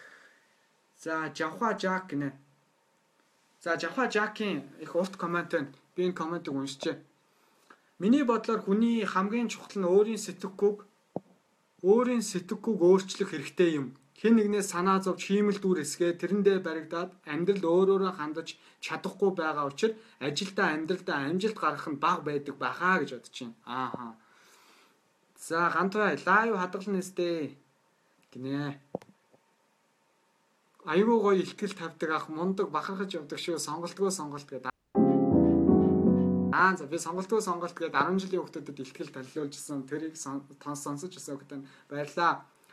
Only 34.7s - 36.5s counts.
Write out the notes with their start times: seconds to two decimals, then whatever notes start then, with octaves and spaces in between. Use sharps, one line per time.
34.95 C#3 F3 G#3 C4 G4
35.31 E2 C#3 E3 G3 B3
35.68 F#2 D#3 G#3 C4 F#4
36.04 F#2 C#3 F#3 B3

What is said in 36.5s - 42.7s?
Аа за би сонголтгоо сонголт гэдэг 10 жилийн хүүхдэд ихтгэл танилцуулжсэн тэрийг тонс сонсож өсөө гэдэг баярлаа.